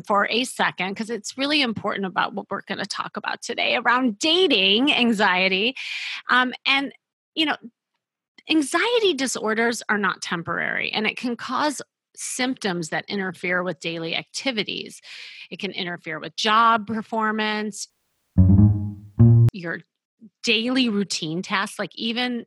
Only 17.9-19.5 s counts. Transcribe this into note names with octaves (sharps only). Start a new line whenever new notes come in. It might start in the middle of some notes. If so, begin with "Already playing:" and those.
F#2
G2
G#2
A#2